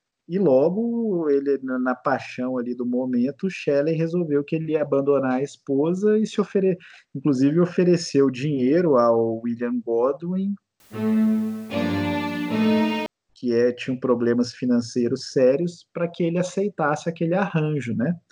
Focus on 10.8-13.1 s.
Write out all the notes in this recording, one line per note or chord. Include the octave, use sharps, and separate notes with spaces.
A2 A3
G2 F3 A#3 D4
A#2 A3 D#4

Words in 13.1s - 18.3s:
que é, tinha problemas financeiros sérios, para que ele aceitasse aquele arranjo, né?